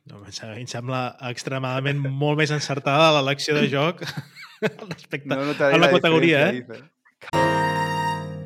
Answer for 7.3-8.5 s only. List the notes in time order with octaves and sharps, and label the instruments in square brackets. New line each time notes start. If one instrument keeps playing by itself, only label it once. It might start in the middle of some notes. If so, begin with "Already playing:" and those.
[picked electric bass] G2 D#3 [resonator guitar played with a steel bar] A#3 C4 [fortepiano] E4 G#4 C5 [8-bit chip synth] A#5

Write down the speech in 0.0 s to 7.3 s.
No, em sembla- em sembla extremadament molt més encertada l'elecció de joc respecte No notaré a la categoria, diferencia, eh?